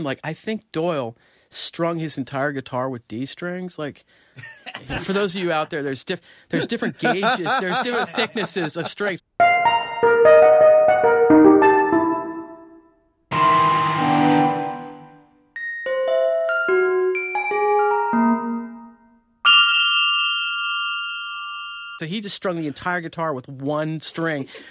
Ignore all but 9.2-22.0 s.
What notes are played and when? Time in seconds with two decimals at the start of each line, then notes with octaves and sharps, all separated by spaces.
9.40 F5
9.65 A#5
10.03 A#4
10.25 D#5
10.42 F#5
10.61 D#5
10.88 F#5
11.04 A#4
11.30 D#4
11.45 G4
11.62 A5
11.93 E4
13.32 D#3 E3 C6
13.98 B3 D4 G5
15.56 A#6
15.86 C5
16.08 E5
16.49 F6
16.68 F#4
17.15 D7
17.35 G#5
17.51 G#4
17.79 F6
17.91 A#5
18.13 A#3
19.45 D6 F6 F7 G7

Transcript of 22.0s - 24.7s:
So he just strung the entire guitar with one string,